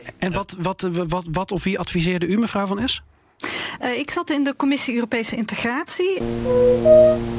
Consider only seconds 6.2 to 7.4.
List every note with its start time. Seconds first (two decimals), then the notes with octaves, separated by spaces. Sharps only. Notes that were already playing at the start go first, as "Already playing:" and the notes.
Already playing: A#2
6.46 B4
6.85 D#5